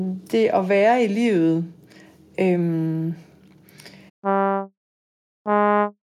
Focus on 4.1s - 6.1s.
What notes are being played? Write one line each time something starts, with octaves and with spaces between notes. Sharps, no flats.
G3
G#3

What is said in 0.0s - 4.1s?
det at være i livet. Øh,